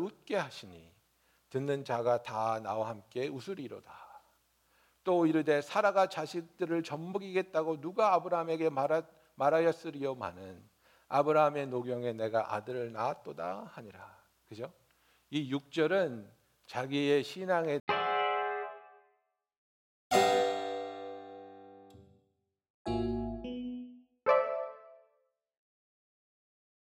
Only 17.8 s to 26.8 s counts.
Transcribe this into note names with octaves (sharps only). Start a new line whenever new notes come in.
G#4 C5 D5 E5 F#5
G2 G3 B4 D#5 F5 F#5
G#1 A#3 F4 F#4 E5 G#5
B3
A4 C5 D5 E5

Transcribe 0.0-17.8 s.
웃게 하시니 듣는 자가 다 나와 함께 웃으리로다. 또 이르되 사라가 자식들을 젖먹이겠다고 누가 아브라함에게 말하, 말하였으리요마는 아브라함의 노경에 내가 아들을 낳았도다 하니라. 그죠? 이 6절은 자기의 신앙에